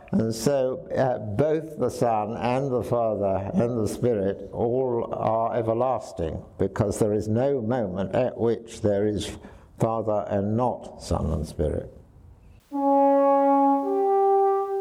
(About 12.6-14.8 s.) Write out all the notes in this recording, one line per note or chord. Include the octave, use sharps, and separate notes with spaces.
C#4
G4